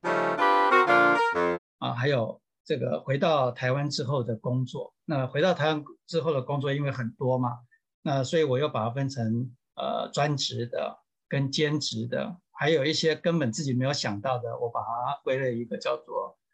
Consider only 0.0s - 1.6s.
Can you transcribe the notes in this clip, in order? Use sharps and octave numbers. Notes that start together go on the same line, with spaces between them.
C#3 F3 G3 A3 C#4 D#4
C4 D4 F4 G4 B4
C4 F#4 A#4
A#2 D3 F3 D4 F4
A#4
F2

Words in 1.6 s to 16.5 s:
啊，还有这个回到台湾之后的工作。那回到台湾之后的工作因为很多嘛，那所以我又把它分成呃专职的。跟兼职的，还有一些根本自己没有想到的，我把它归类一个叫做